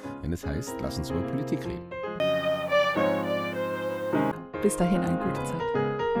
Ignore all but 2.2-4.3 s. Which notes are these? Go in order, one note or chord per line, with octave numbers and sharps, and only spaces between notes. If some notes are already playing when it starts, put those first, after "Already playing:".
Already playing: F2 C#3 F#3 D#5
D5
G#2 F3 G#3 C4 D#4 C#5
D5
C5
C3 D#3 G#3 C#4